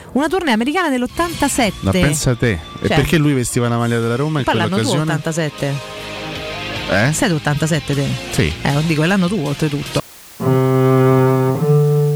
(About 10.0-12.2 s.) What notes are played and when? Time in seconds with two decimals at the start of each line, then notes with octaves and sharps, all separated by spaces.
10.42 C3
11.59 D3